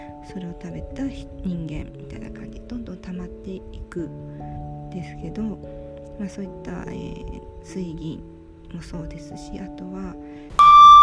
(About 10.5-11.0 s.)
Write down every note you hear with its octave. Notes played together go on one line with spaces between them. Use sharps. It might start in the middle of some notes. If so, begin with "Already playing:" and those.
D6